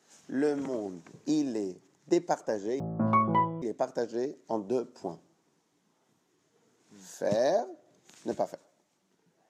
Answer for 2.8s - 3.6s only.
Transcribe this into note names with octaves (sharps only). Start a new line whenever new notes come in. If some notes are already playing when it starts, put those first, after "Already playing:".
Already playing: A1
A2
C#6
E3
B5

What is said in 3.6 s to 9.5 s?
Il est partagé en deux points. Faire, ne pas faire.